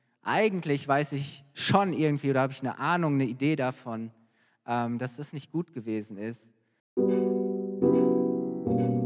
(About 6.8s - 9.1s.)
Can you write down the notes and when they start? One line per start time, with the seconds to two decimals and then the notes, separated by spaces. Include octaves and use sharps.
6.97 G3 B3 F#4
7.81 C#3 F#3 B3 E4 G4
8.66 B2 G3 A#3 C#4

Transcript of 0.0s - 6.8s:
Eigentlich weiß ich schon irgendwie oder habe ich eine Ahnung, eine Idee davon, ähm, dass das nicht gut gewesen ist.